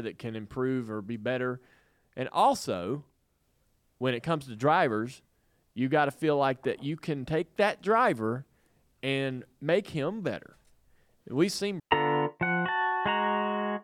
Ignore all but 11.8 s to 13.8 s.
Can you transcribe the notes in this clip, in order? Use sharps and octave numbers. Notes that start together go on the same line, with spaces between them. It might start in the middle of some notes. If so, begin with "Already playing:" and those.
D3 B3 F4 A4 A#5
F3 F#5
F#4 A5
G#3 F#4 A#5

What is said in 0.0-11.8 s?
that can improve or be better. And also, when it comes to drivers, you got to feel like that you can take that driver and make him better. We've seen